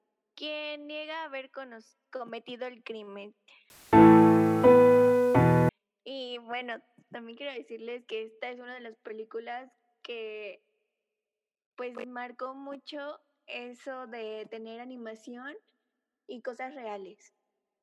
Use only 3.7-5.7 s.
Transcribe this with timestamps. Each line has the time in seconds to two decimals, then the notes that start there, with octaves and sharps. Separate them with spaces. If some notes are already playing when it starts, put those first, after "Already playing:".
3.93 A2 E3 A3 A4
4.63 B3 B4
5.34 E2 B2 B3 B4